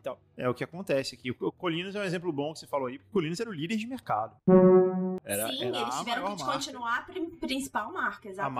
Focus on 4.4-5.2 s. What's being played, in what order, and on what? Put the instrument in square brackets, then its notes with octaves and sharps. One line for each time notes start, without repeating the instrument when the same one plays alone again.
[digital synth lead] F#3